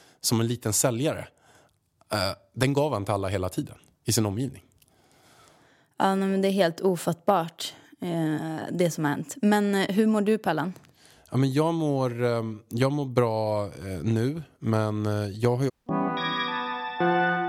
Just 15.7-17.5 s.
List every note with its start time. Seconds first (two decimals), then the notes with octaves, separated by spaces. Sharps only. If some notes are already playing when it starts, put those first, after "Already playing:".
15.89 E3 G3 B3 C#4
16.17 D6 G#6 A#6
16.48 A5
17.00 F3 F#5